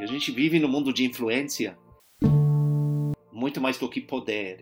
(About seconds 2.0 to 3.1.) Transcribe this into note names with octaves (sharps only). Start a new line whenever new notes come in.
D3 A3 D4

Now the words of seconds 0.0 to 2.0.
A gente vive no mundo de influência